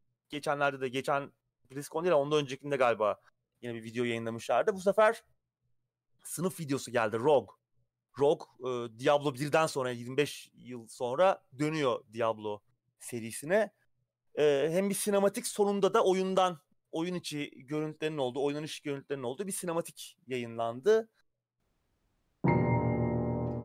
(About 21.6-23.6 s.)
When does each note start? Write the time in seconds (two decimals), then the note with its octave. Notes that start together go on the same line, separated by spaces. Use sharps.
22.44 E1 A#2 A#5 C7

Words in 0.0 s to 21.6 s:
geçenlerde de geçen BlizzCon değil ondan öncekinde galiba yine bir video yayınlamışlardı. Bu sefer sınıf videosu geldi Rogue. Rogue e, Diablo 1'den sonra 25 yıl sonra dönüyor Diablo serisine. E, hem bir sinematik sonunda da oyundan oyun içi görüntülerin olduğu, oynanış görüntülerinin olduğu bir sinematik yayınlandı.